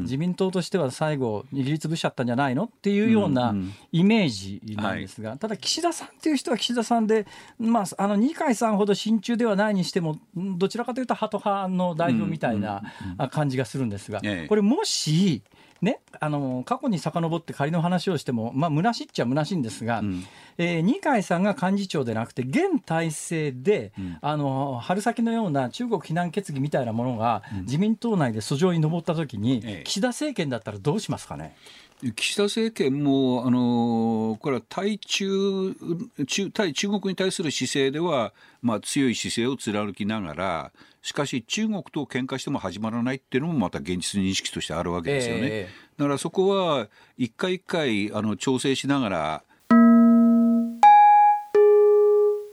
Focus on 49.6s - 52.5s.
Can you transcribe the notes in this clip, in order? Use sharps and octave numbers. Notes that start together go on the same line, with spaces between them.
A#3
G#5
G#4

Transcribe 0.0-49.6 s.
自民党としては最後、握りつぶしちゃったんじゃないのっていうようなうんうんイメージなんですが、ただ岸田さんっていう人は岸田さんで、まあ、あの二階さんほど親中ではないにしても、んどちらかというとハト派の代表みたいなあ感じがするんですが、ええ。これもし、ね、あの過去に遡って仮の話をしても、まあ虚しいっちゃ虚しいんですが、ん。えー二階さんが幹事長でなくて、現体制で、ん。あの春先のような中国非難決議みたいなものが、自民党内で訴状に上ったときに、ええ。岸田政権だったらどうしますかね？岸田政権も、あのこれは対中中対中国に対する姿勢では、まあ、強い姿勢を貫きながら、しかし中国と喧嘩しても始まらないっていうのもまた現実認識としてあるわけですよね。えー、だからそこは一回一回あの調整しながら、